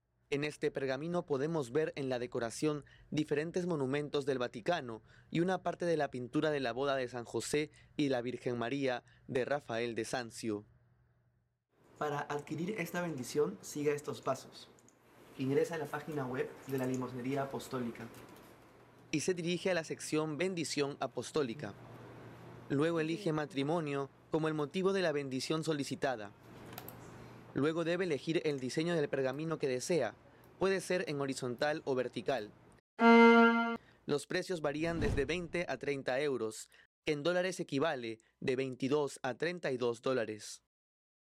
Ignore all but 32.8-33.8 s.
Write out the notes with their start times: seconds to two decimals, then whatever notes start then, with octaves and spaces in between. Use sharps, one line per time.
33.01 A#3